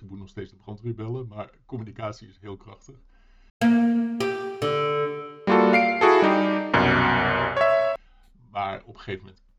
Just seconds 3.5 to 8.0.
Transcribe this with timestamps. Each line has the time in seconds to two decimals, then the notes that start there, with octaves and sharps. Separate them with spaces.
3.61 A#3
4.20 G4
4.62 D3
5.47 G3 A#3 F4 F#4 A4
5.73 F5 C7 D7
6.01 E4 F#4 G#4 A4
6.22 G3 D#4 G4
6.73 C2 F#2 B2
7.57 C#5 E5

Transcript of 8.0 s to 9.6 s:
Maar op een gegeven moment